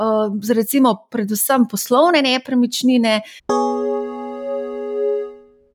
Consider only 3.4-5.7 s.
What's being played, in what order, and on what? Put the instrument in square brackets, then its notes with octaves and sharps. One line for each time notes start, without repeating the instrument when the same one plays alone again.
[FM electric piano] B3 G#4 C#5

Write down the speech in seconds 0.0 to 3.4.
recimo, predvsem poslovne nepremičnine,